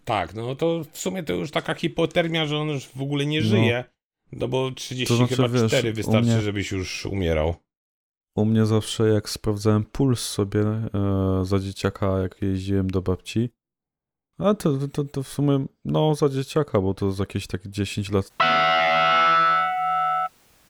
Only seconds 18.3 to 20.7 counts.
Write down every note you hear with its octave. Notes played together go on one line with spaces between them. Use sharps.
E5 F#5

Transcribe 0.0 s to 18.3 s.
Tak, no to w sumie to już taka hipotermia, że on już w ogóle nie No. żyje. No bo 30 To znaczy, chyba wiesz, 4 u wystarczy, mnie- żebyś już umierał. U mnie zawsze jak sprawdzałem puls sobie e, za dzieciaka, jak jeździłem do babci, a to, to, to w sumie, no za dzieciaka, bo to jakieś takie 10 lat